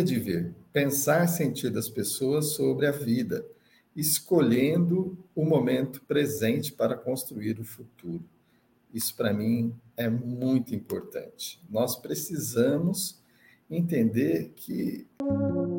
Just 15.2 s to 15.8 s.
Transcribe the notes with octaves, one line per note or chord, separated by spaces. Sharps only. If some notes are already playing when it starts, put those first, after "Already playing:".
Already playing: C#4
G#2
F3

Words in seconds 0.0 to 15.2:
de ver, pensar, sentir das pessoas sobre a vida, escolhendo o momento presente para construir o futuro. Isso, para mim, é muito importante. Nós precisamos entender que